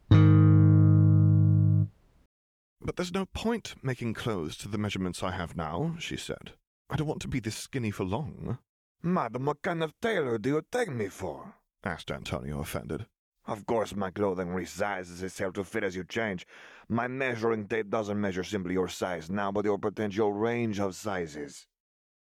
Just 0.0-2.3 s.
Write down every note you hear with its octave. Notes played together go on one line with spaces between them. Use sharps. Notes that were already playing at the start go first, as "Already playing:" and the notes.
G#2 D#3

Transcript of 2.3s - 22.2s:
But there's no point making clothes to the measurements I have now, she said. I don't want to be this skinny for long. Madam, what kind of tailor do you take me for? asked Antonio, offended. Of course, my clothing resizes itself to fit as you change. My measuring tape doesn't measure simply your size now, but your potential range of sizes.